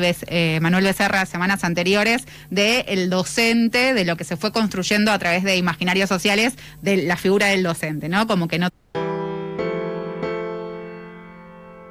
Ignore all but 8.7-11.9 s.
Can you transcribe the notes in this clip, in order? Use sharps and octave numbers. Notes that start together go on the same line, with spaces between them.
E3 G3
F3 A3
F3 A3